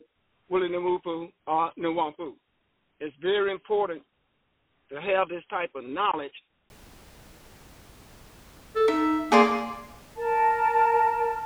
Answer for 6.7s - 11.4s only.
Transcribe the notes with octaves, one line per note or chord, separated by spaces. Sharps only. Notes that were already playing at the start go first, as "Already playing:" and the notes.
A4
D#4 E5
A#3 G#4 D5 C6
A#4 A5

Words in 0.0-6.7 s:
Willie Namupu or uh, Nwampu. It's very important to have this type of knowledge